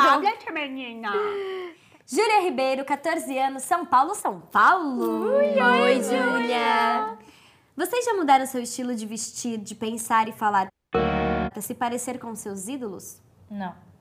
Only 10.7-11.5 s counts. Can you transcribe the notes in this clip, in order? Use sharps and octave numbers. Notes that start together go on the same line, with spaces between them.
D2 D#3 F#3 A#3 F#4 A#4